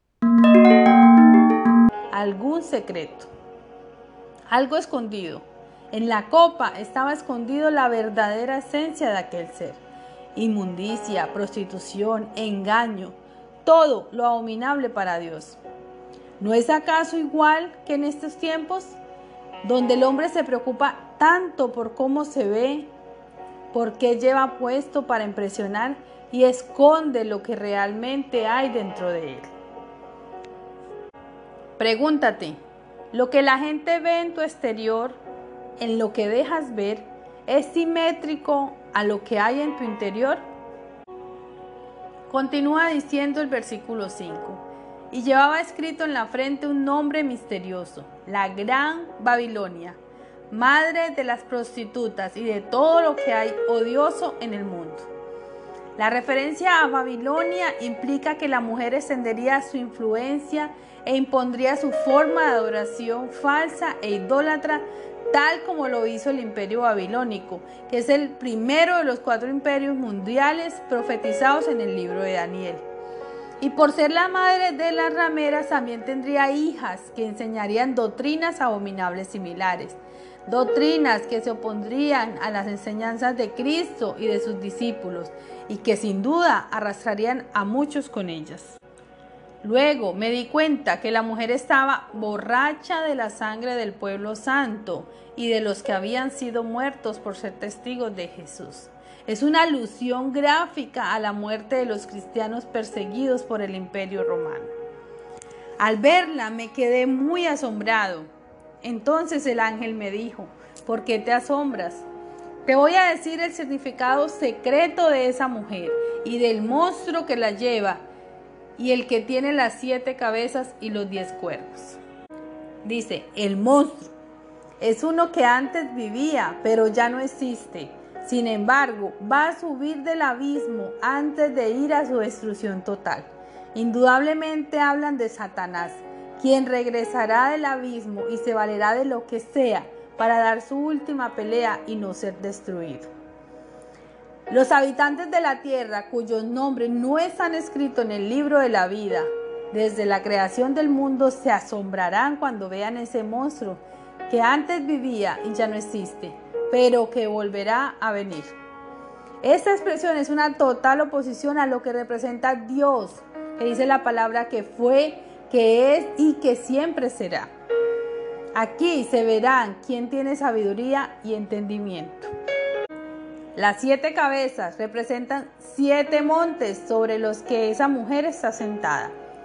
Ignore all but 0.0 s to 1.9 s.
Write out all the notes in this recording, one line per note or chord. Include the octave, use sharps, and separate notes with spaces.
A#3
A#3
D#5
F#4
F#5
A4
A#3 G5
A#3
D#4
G4
A4
A#3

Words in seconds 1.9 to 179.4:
algún secreto, algo escondido. En la copa estaba escondido la verdadera esencia de aquel ser. Inmundicia, prostitución, engaño, todo lo abominable para Dios. ¿No es acaso igual que en estos tiempos, donde el hombre se preocupa tanto por cómo se ve, por qué lleva puesto para impresionar y esconde lo que realmente hay dentro de él? Pregúntate, ¿lo que la gente ve en tu exterior, en lo que dejas ver, es simétrico a lo que hay en tu interior? Continúa diciendo el versículo 5 y llevaba escrito en la frente un nombre misterioso, la Gran Babilonia, madre de las prostitutas y de todo lo que hay odioso en el mundo. La referencia a Babilonia implica que la mujer extendería su influencia e impondría su forma de adoración falsa e idólatra, tal como lo hizo el imperio babilónico, que es el primero de los cuatro imperios mundiales profetizados en el libro de Daniel. Y por ser la madre de las rameras también tendría hijas que enseñarían doctrinas abominables similares, doctrinas que se opondrían a las enseñanzas de Cristo y de sus discípulos y que sin duda arrastrarían a muchos con ellas. Luego me di cuenta que la mujer estaba borracha de la sangre del pueblo santo y de los que habían sido muertos por ser testigos de Jesús. Es una alusión gráfica a la muerte de los cristianos perseguidos por el imperio romano. Al verla me quedé muy asombrado. Entonces el ángel me dijo, ¿por qué te asombras? Te voy a decir el significado secreto de esa mujer y del monstruo que la lleva y el que tiene las siete cabezas y los diez cuernos. Dice, el monstruo es uno que antes vivía, pero ya no existe sin embargo, va a subir del abismo antes de ir a su destrucción total. Indudablemente hablan de Satanás, quien regresará del abismo y se valerá de lo que sea para dar su última pelea y no ser destruido. Los habitantes de la tierra cuyos nombres no están escritos en el libro de la vida, desde la creación del mundo se asombrarán cuando vean ese monstruo que antes vivía y ya no existe pero que volverá a venir. Esta expresión es una total oposición a lo que representa Dios, que dice la palabra que fue, que es y que siempre será. Aquí se verán quién tiene sabiduría y entendimiento. Las siete cabezas representan siete montes sobre los que esa mujer está sentada.